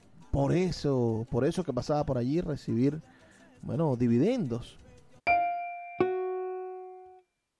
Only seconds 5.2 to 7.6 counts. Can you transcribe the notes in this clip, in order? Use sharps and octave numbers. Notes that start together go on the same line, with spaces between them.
F5 D7
F#4